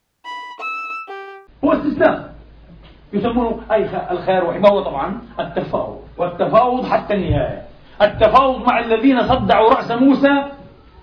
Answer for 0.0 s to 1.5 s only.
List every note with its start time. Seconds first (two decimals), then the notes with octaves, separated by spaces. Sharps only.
0.25 B5
0.60 E6
1.08 G4